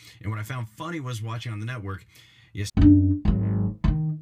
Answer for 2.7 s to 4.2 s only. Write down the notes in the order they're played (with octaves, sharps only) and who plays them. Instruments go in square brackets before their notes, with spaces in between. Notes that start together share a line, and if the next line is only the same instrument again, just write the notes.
[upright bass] F#2 D4
G#1 F#3
D#3 E3